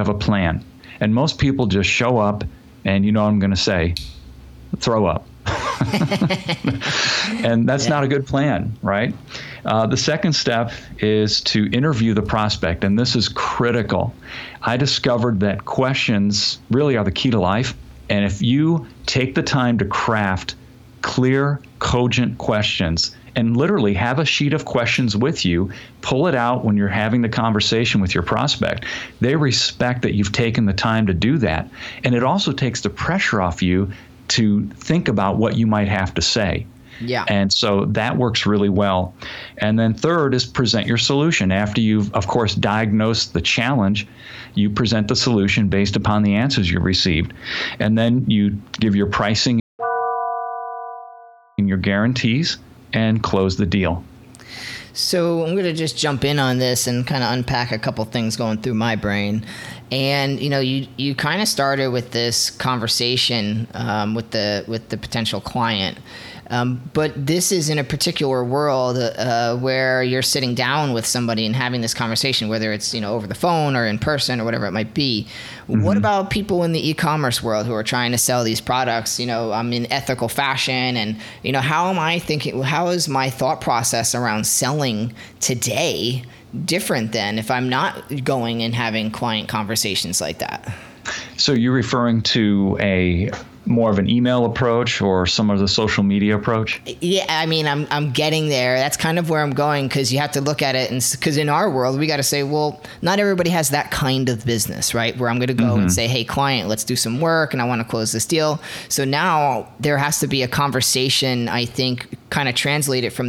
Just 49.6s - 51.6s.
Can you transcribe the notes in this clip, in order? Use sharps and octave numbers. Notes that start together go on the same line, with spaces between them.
A#4 F5 F#5 B5 D6 F#6